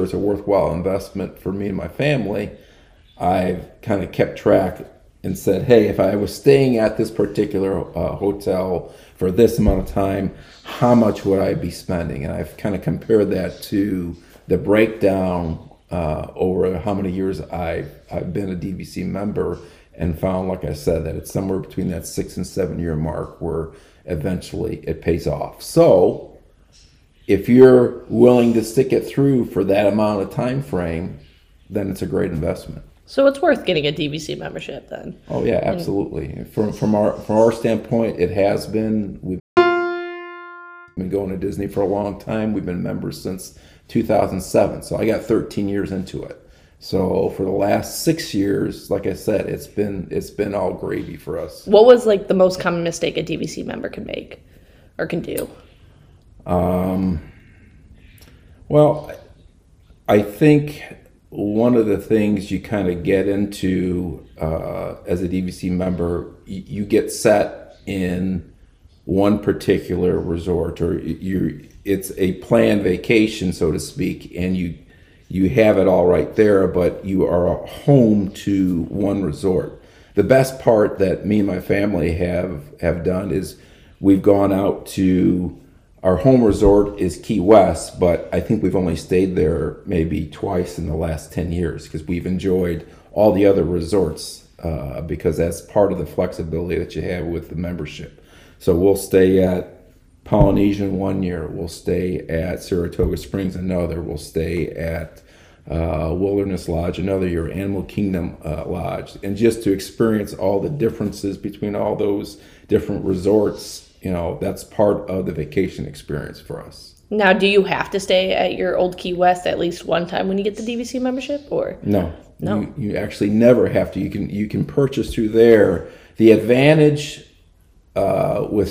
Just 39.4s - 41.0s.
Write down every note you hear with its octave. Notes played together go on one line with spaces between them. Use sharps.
F4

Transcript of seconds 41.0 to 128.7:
been going to Disney for a long time. We've been members since 2007. So I got 13 years into it. So for the last six years, like I said, it's been it's been all gravy for us. What was like the most common mistake a DVC member can make or can do? Um. Well, I think one of the things you kind of get into uh, as a DVC member, you, you get set in one particular resort, or you it's a planned vacation, so to speak, and you you have it all right there, but you are home to one resort. The best part that me and my family have have done is we've gone out to our home resort is Key West, but I think we've only stayed there maybe twice in the last 10 years because we've enjoyed all the other resorts uh, because that's part of the flexibility that you have with the membership. So we'll stay at Polynesian one year, we'll stay at Saratoga Springs another, we'll stay at uh, Wilderness Lodge another year, Animal Kingdom uh, Lodge, and just to experience all the differences between all those different resorts, you know, that's part of the vacation experience for us. Now, do you have to stay at your old Key West at least one time when you get the DVC membership or? No, No. You, you actually never have to. You can you can purchase through there. The advantage uh, with